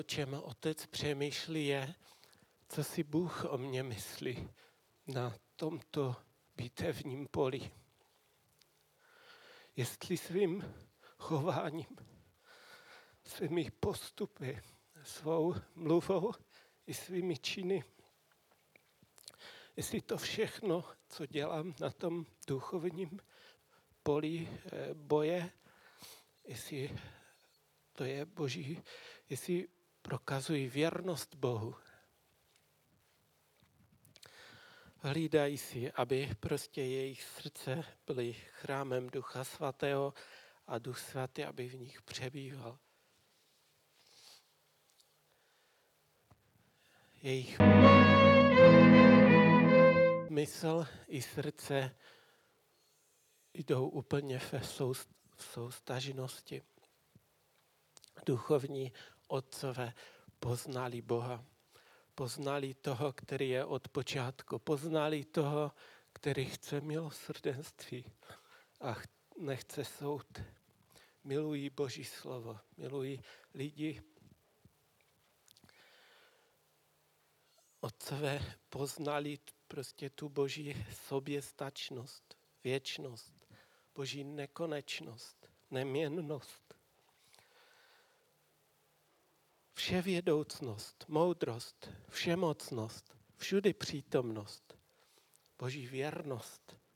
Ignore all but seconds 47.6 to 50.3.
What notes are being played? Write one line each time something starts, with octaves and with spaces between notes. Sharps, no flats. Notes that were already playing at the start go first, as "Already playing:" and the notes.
Already playing: G2 D#3 G#3 B3
C#5
A2 E3 G#3 B3 C5
C5
B4
C5